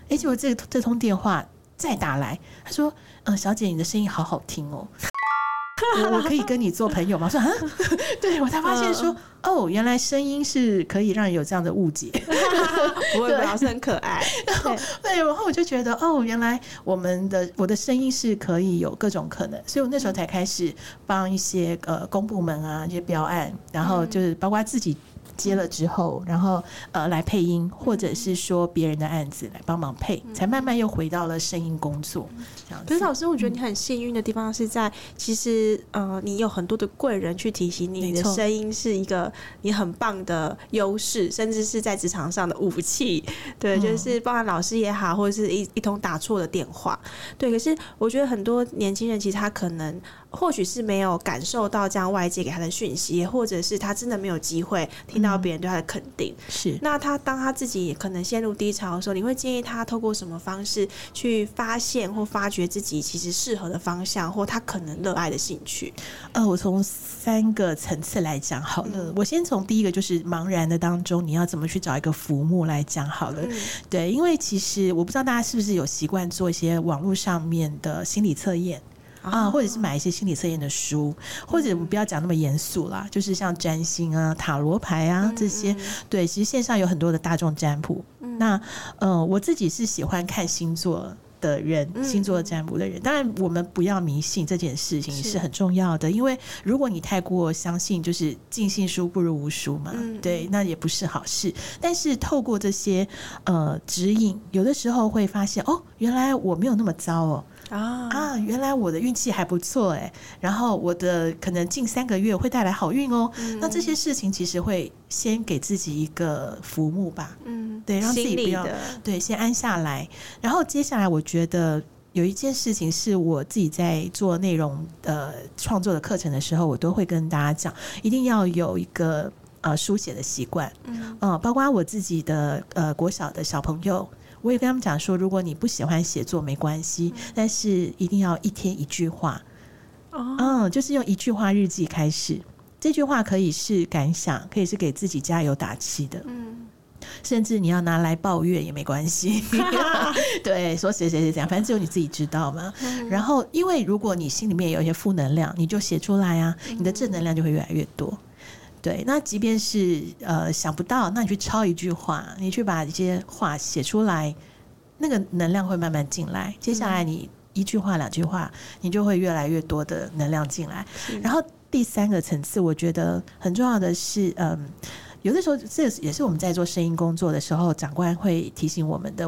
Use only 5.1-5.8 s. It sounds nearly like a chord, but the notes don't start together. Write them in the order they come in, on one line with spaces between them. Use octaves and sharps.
C#6 B6 A5 D6 F6